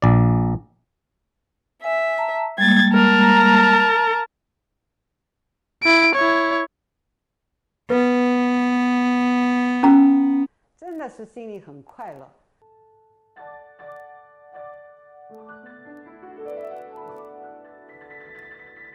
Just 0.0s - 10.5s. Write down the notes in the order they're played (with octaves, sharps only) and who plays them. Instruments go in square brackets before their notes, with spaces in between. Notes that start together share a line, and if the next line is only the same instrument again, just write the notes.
[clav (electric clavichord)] A#1 D5
[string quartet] E5 [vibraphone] G#5
[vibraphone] A5 A#5
[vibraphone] G3 G#3 A#3 [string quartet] G#6 A6
[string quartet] A#4 A5 A#5
[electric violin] E4 D7
E4 C#5
[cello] B3 [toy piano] B4
[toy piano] C#4 A#5